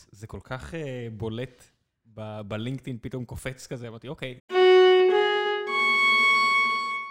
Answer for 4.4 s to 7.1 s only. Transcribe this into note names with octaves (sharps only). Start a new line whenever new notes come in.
F#4
G#4
C#6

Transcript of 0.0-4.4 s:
זה כל כך uh, בולט בלינקדאין, פתאום קופץ כזה, אמרתי, אוקיי,